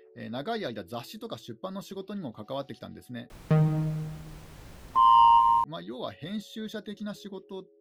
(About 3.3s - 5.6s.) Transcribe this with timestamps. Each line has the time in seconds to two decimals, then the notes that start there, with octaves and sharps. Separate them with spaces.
3.51 D#3
4.96 A#5 C6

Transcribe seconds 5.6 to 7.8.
まあ、要は編集者的な仕事